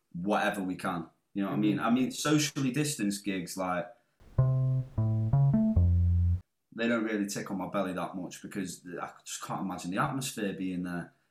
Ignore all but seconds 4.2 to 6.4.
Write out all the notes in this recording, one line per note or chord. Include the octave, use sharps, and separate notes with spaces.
C3
A2
C#3
A3
F2